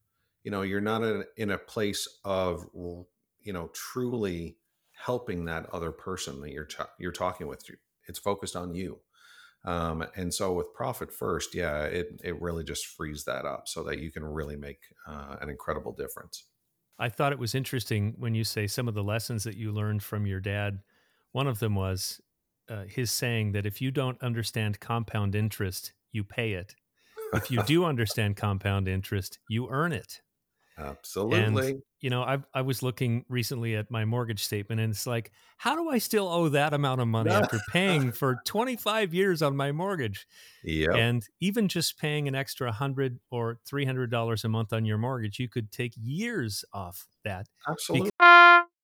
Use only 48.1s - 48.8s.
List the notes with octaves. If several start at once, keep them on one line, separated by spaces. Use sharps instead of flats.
F4